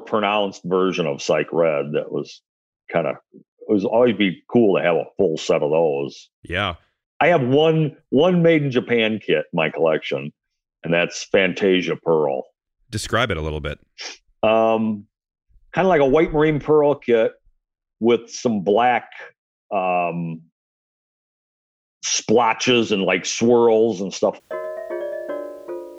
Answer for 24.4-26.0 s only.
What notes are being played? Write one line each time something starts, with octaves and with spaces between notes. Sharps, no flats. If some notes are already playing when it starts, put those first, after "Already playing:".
F#4 A#4 C#5 D#5
D#5
E5
F4 G#4 C#5 D#5
D5
D#5
D4 F#4 A#4 C#5 D5
F4 A4 C5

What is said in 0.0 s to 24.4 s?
pronounced version of psych red that was kind of it was always be cool to have a full set of those. yeah. I have one one made in Japan kit in my collection, and that's Fantasia Pearl. Describe it a little bit. Um, kind of like a white marine pearl kit with some black um, splotches and like swirls and stuff